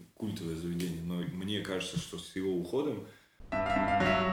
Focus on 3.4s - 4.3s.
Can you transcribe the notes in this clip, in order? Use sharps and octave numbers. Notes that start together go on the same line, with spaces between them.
G2 E5
F5
E5
G2
F5
F#3
E5